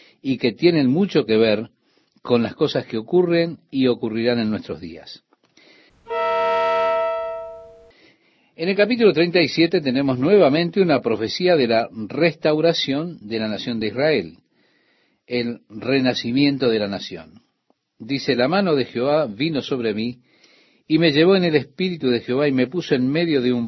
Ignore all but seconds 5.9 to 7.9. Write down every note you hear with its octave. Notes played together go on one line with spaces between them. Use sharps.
A#4 E5